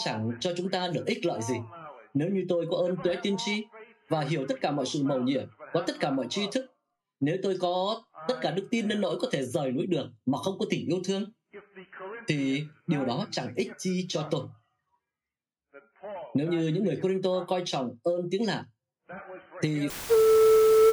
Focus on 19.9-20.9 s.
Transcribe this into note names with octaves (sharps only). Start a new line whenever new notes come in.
A#4
A4